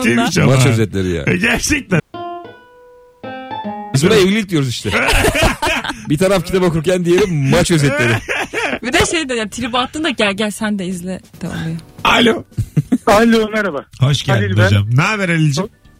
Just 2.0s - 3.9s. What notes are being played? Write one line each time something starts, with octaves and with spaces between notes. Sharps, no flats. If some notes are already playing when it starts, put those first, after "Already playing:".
F4
B4
C4
A5
G#3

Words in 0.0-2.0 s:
Kötüymüş ama. Maç özetleri ya. E, Gerçekten.